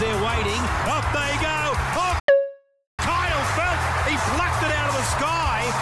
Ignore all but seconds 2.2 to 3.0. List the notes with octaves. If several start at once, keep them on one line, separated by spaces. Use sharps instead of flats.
C#5